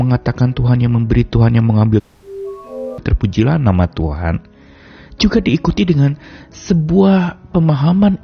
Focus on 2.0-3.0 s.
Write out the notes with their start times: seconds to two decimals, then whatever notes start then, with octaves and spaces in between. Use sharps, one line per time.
2.23 G4
2.45 E5 C#6
2.64 B3 A4 C5 D#5 G5
2.83 B4 D5 D6